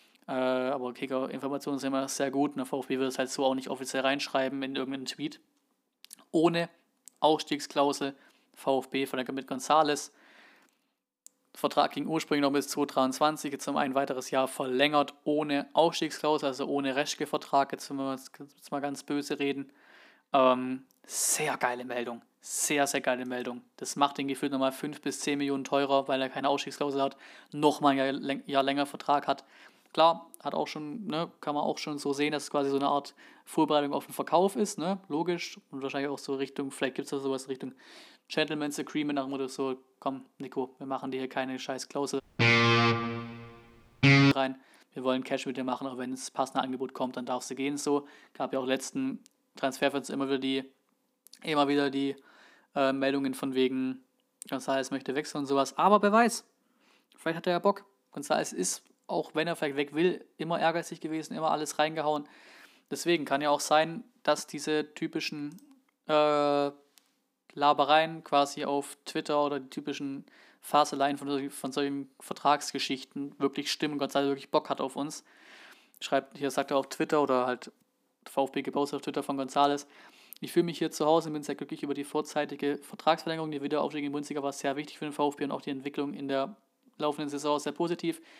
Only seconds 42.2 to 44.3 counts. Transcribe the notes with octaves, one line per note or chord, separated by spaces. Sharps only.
A#2
C#3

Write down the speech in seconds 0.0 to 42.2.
äh, aber Kicker-Informationen sind immer sehr gut und der VfB wird es halt so auch nicht offiziell reinschreiben in irgendeinen Tweet. Ohne Ausstiegsklausel, VfB verlängert mit Gonzales. Vertrag ging ursprünglich noch bis 2023, jetzt um ein weiteres Jahr verlängert, ohne Ausstiegsklausel, also ohne Reschke-Vertrag, jetzt, wenn wir jetzt mal ganz böse reden. Ähm, sehr geile Meldung. Sehr, sehr geile Meldung. Das macht den gefühlt nochmal 5 bis 10 Millionen teurer, weil er keine Ausstiegsklausel hat, nochmal ein Jahr, länger Vertrag hat. klar, hat auch schon, ne, kann man auch schon so sehen, dass es quasi so eine Art Vorbereitung auf den Verkauf ist, ne, logisch. Und wahrscheinlich auch so Richtung, vielleicht gibt es da sowas Richtung Gentleman's Agreement nach dem Motto so, komm, Nico, wir machen dir hier keine scheiß Klausel